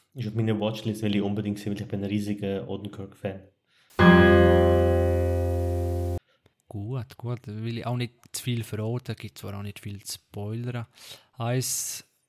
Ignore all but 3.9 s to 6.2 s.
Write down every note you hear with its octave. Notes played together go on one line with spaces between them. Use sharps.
F2 G3 F4 G#6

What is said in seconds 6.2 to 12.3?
Gut, gut. Will ich auch nicht zu viel verraten, gibt zwar auch nicht viel zu spoilern. Eins